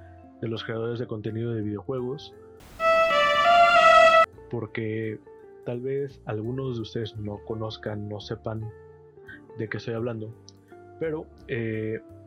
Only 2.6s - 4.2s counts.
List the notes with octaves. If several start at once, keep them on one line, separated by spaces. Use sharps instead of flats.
E5
D5
F5
E5